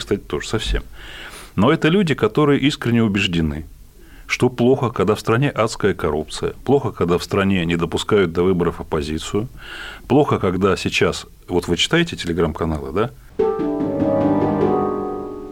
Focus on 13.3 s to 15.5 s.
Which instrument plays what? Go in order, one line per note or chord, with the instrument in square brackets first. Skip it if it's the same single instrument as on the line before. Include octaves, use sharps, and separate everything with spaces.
[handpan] G4 A4
D4 E4
[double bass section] G#2 D#3 G3 B3 [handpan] C#4 D#4
[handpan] C#4 D#4
D4 E4
F4 G4
F#4 G#4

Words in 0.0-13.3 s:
кстати, тоже совсем. Но это люди, которые искренне убеждены, что плохо, когда в стране адская коррупция, плохо, когда в стране не допускают до выборов оппозицию, плохо, когда сейчас, вот вы читаете телеграм-каналы, да?